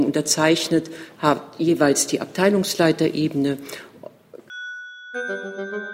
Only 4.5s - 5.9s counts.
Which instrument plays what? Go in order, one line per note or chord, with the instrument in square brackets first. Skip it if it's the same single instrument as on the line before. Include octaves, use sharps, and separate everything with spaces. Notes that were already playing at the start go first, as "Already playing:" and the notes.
Already playing: [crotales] F#6
[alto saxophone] B3 [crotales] G6
[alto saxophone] G3
G3
G3
G#3